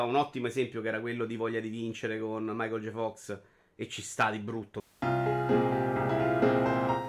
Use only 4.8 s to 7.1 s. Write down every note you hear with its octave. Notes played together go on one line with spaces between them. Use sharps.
C2 F4
G#4
A#2 G#3 C4 G#4
G4
C2
E4
F4
A#2 G#3 C4 G#4
C5
A#5